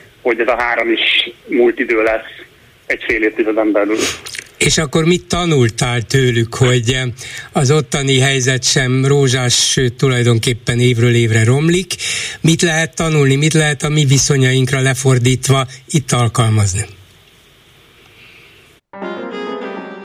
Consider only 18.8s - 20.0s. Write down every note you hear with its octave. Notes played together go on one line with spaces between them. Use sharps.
G3
F#3 G#3 F4
A#3 C4
A#3 C4 G#4
A3 B3
G3 A3 G4
F#3 G#3